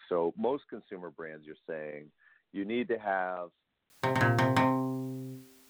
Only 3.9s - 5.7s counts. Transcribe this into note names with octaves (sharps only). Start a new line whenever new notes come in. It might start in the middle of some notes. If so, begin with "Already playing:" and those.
C3
C3
A#2
C3
C3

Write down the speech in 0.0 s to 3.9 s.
So most consumer brands, you're saying you need to have